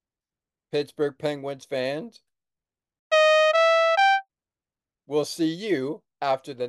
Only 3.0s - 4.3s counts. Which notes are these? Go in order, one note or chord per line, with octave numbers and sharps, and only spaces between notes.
D#5
E5
G5